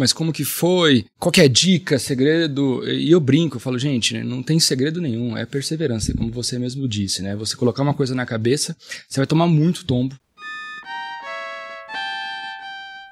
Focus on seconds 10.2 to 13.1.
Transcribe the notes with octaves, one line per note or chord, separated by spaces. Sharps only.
D#6 A6
G5 A#5
C#5 E5
G5 A5
G5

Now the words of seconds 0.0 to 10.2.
mas como que foi? Qual que é a dica, segredo? E eu brinco, eu falo, gente, né, não tem segredo nenhum, é perseverança, como você mesmo disse, né? Você colocar uma coisa na cabeça, você vai tomar muito tombo,